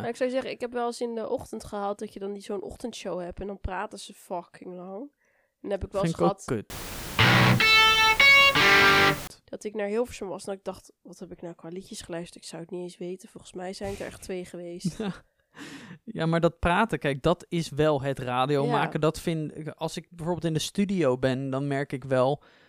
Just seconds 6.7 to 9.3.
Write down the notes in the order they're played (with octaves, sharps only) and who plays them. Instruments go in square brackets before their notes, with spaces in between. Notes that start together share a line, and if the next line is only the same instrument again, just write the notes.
[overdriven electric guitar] B1 A2
A4
C#5
D3 G3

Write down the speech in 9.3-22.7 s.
dat ik naar Hilversum was. En ik dacht, wat heb ik nou qua liedjes geluisterd? Ik zou het niet eens weten. Volgens mij zijn het er echt twee geweest. Ja. ja, maar dat praten, kijk, dat is wel het radio Ja. maken. Dat vind ik, als ik bijvoorbeeld in de studio ben, dan merk ik wel,